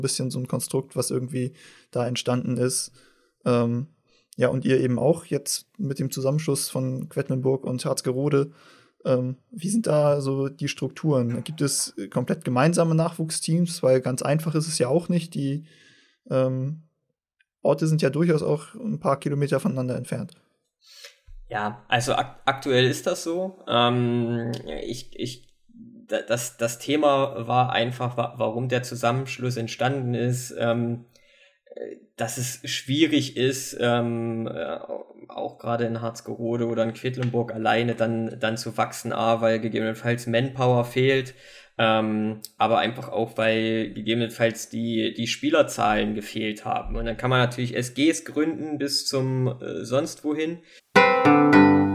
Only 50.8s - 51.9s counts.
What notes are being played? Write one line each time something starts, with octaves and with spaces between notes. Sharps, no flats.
C4 B4
D3
G2 B4